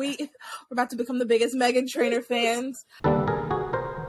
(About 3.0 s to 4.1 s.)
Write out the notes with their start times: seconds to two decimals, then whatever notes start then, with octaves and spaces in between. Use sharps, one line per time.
3.04 D#2 D3 G3 A#3 A4 B4
3.28 G#4 A#4
3.51 F#4 G#4
3.73 A#4 C5